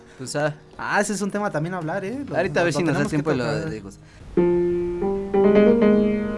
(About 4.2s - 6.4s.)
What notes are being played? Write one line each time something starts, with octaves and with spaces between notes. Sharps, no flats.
F3
G3
G3
G#3
G#3
A#3
G#3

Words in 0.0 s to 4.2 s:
Pues, ah, Ah, ese es un tema también a hablar, eh. Lo- ahorita a ver si nos da tiempo de lo hijos.